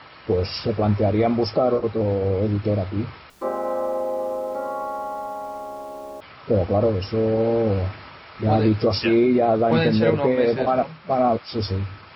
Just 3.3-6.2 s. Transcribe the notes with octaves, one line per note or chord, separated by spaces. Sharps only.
A#2 G#3 C4 G4
C#4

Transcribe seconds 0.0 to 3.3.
pues se plantearían buscar otro editor aquí.